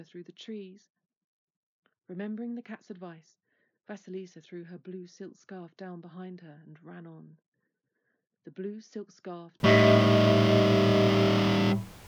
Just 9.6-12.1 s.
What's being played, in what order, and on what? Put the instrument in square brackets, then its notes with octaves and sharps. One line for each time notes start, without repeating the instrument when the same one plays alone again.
[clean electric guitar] A2 [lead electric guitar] G3 D#4 [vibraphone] G4 D#5 E5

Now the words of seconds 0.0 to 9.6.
through the trees. Remembering the cat's advice, Vasilisa threw her blue silk scarf down behind her and ran on. The blue silk scarf